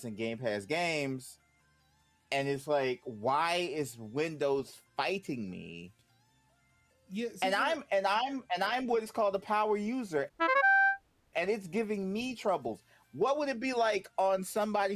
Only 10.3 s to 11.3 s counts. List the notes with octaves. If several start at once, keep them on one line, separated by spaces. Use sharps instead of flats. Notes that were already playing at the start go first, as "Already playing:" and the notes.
E4
C5
C#5
G5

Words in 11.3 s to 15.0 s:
and it's giving me troubles. What would it be like on somebody